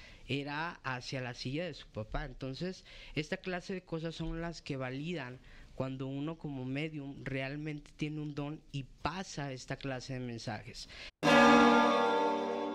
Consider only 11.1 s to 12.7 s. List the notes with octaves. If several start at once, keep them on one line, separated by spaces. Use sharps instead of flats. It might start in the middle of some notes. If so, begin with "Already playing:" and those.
G2 A#3 C#4